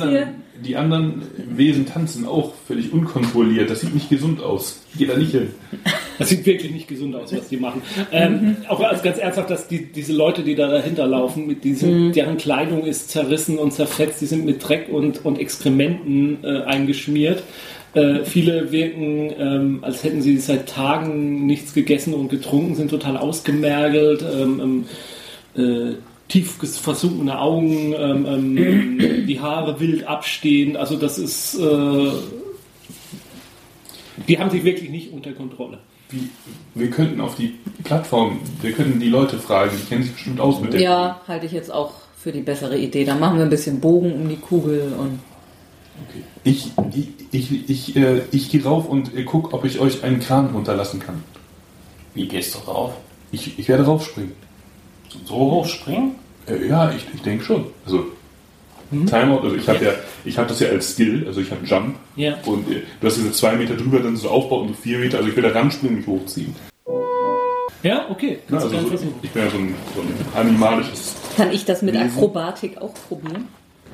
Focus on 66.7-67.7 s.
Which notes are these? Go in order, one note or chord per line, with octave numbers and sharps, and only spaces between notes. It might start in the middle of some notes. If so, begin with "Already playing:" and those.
C3 E3 G3 C4 B4
C3 G3 B3 D4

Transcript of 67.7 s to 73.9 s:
Ja, okay. Ne? Kannst Also so, ich bin ja so ein, so ein animalisches. kann ich das mit. Akrobatik auch probieren?